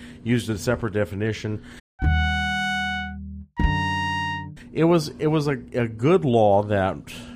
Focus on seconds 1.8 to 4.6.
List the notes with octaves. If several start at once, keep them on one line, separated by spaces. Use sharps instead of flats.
D#2 G3 F#5
F#2 D3 A#5